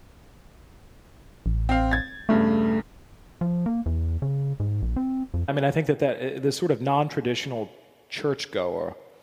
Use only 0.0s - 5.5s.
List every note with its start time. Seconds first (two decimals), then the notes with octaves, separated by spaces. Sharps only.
1.46 A1
1.69 C4 F5
1.91 G#6 A6
2.29 E2 G2 C#3 A3
3.41 F3
3.66 A#3
3.86 E2
4.22 C#3
4.60 G#2
4.82 A#1
4.96 C4
5.34 F2